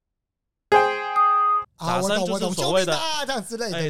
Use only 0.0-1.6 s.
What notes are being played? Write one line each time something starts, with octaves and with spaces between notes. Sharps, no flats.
G#4 C5 G5
D#6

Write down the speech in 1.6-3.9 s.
啊，杂声就是所谓的啊，这样之类的哎。